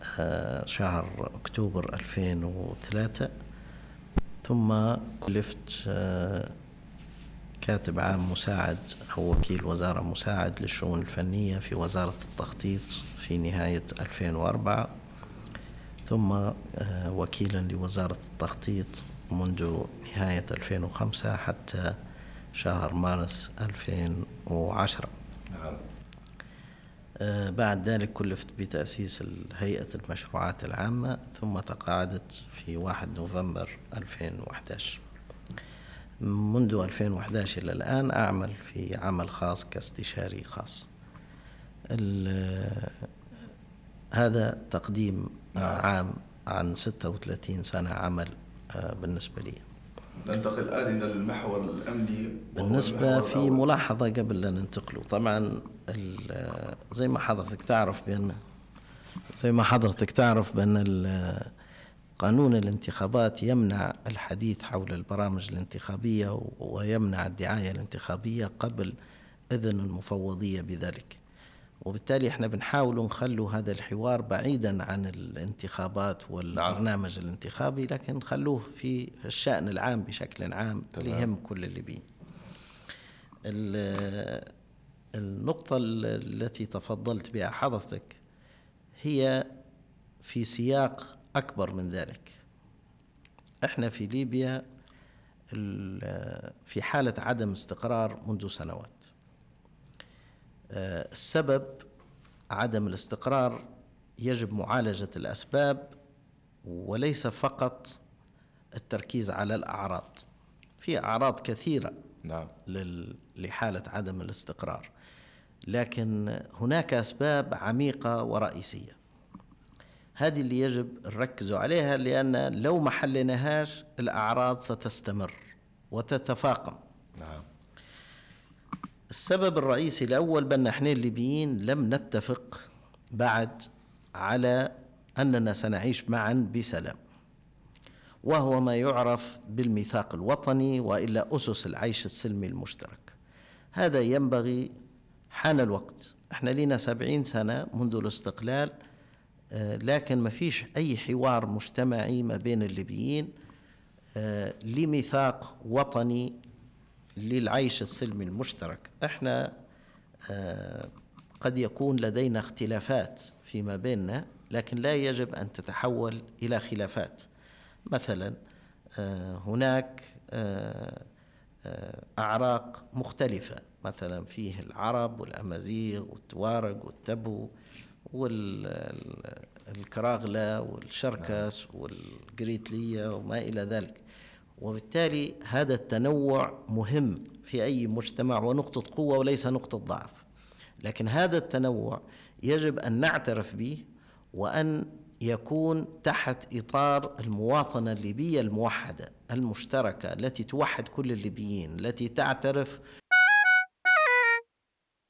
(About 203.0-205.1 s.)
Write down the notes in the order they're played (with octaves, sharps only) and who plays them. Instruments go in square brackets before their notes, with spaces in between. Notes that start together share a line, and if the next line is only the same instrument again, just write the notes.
[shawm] F#5
G#5
F#5
F#5
D#5
B4
A#4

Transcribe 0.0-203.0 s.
آه، شهر أكتوبر 2003 ثم كلفت كاتب عام مساعد أو وكيل وزارة مساعد للشؤون الفنية في وزارة التخطيط في نهاية 2004 ثم آه، وكيلا لوزارة التخطيط منذ نهاية 2005 حتى شهر مارس 2010 نعم. آه، بعد ذلك كلفت بتأسيس هيئة المشروعات العامة ثم تقاعدت في 1 نوفمبر 2011 منذ 2011 إلى الآن أعمل في عمل خاص كاستشاري خاص. هذا تقديم نعم. عام عن 36 سنة عمل آه، بالنسبة لي. ننتقل الآن إلى المحور الأمني. بالنسبة في ملاحظة قبل أن ننتقله طبعا زي ما حضرتك تعرف بأن زي ما حضرتك تعرف بأن قانون الانتخابات يمنع الحديث حول البرامج الانتخابية ويمنع الدعاية الانتخابية قبل إذن المفوضية بذلك. وبالتالي إحنا بنحاول نخلو هذا الحوار بعيدا عن الانتخابات والبرنامج نعم. الانتخابي لكن خلوه في الشأن العام بشكل عام ليهم كل الليبيين النقطة التي تفضلت بها حضرتك هي في سياق أكبر من ذلك. إحنا في ليبيا في حالة عدم استقرار منذ سنوات. السبب عدم الاستقرار يجب معالجة الأسباب وليس فقط التركيز على الأعراض في أعراض كثيرة نعم. لحالة عدم الاستقرار لكن هناك أسباب عميقة ورئيسية هذه اللي يجب نركز عليها لأن لو ما حليناهاش الأعراض ستستمر وتتفاقم نعم. السبب الرئيسي الأول بأن إحنا الليبيين لم نتفق بعد على أننا سنعيش معا بسلام وهو ما يعرف بالميثاق الوطني وإلا أسس العيش السلمي المشترك. هذا ينبغي حان الوقت. إحنا لنا سبعين سنة منذ الاستقلال آه، لكن ما فيش أي حوار مجتمعي ما بين الليبيين آه، لميثاق وطني للعيش السلمي المشترك. إحنا آه، قد يكون لدينا اختلافات فيما بيننا لكن لا يجب أن تتحول إلى خلافات. مثلا هناك أعراق مختلفة. مثلا فيه العرب والأمازيغ والتوارق والتبو والكراغلة والشركس والجريتلية وما إلى ذلك. وبالتالي هذا التنوع مهم في أي مجتمع ونقطة قوة وليس نقطة ضعف. لكن هذا التنوع يجب أن نعترف به وأن يكون تحت إطار المواطنة الليبية الموحدة المشتركة التي توحد كل الليبيين التي تعترف